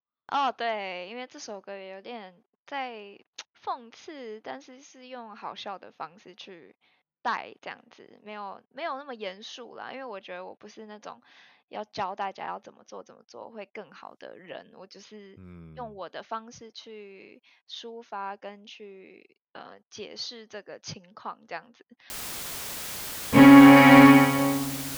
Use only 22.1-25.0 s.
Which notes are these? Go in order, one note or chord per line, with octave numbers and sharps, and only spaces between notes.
C#3 C4 C#4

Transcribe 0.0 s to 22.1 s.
哦，对，因为这首歌有点在。讽刺，但是是用好笑的方式去带，这样子没有没有那么严肃啦。因为我觉得我不是那种要教大家要怎么做怎么做会更好的人，我就是用我的方式去抒发跟去呃解释这个情况这样子。